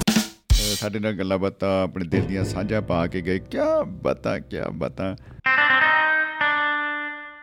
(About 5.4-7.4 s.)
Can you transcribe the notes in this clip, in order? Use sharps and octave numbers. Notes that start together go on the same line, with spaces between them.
C4
D4
C4
D#4
D4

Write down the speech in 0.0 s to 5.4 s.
ਸਾਡੇ ਨਾਲ ਗੱਲਾਂ ਬਾਤਾਂ ਆਪਣੇ ਦਿਲ ਦੀਆਂ ਸਾਂਝਾ ਪਾ ਕੇ ਗਏ। ਕੀ ਬਤਾ ਕੀ ਬਤਾ।